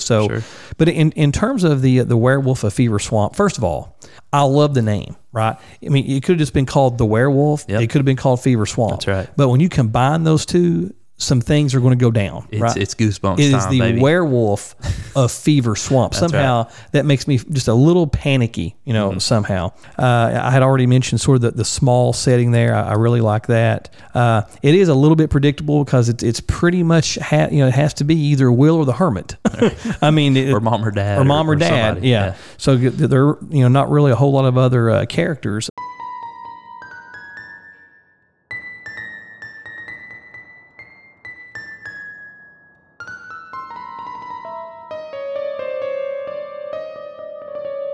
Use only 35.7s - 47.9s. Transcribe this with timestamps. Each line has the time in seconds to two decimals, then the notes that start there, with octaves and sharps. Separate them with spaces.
35.78 B5
36.00 A#5
36.23 A#5
36.45 B5
36.82 G6
36.91 F#6
37.14 G#6
37.37 A6
38.51 B6
38.86 A6
38.97 A#6
39.42 A6
39.66 A#6
39.78 A#6
39.88 B6
40.11 B6
40.34 B6
40.79 C7
41.25 B6
41.55 A6
41.86 G#6
43.00 F6
43.07 F#6
43.30 E6
43.53 C6
43.70 A#5
43.76 B5
43.99 A#5
44.07 B5
44.15 A#5
44.22 B5
44.30 A#5
44.45 E5
44.91 D#5
45.13 C#5
45.36 D5
45.59 C5
45.82 C#5
46.27 D5
46.73 D#5
46.96 D5
47.19 D#5
47.42 D5
47.48 C#5
47.55 D5
47.65 C#5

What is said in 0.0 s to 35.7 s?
So, Sure. but in in terms of the the werewolf of Fever Swamp, first of all, I love the name. Right? I mean, it could have just been called the werewolf. Yep. It could have been called Fever Swamp. That's right. But when you combine those two, some things are going to go down. It's, right? it's goosebumps It is time, the baby. werewolf of Fever Swamp. somehow that makes me just a little panicky, you know, Mm-hmm. somehow. Uh, I had already mentioned sort of the, the small setting there. I, I really like that. Uh, it is a little bit predictable because it's, it's pretty much, ha- you know, it has to be either Will or the Hermit. I mean, it, Or mom or dad Or mom or, or dad. Yeah. yeah. So th- there are, you know, not really a whole lot of other uh, characters.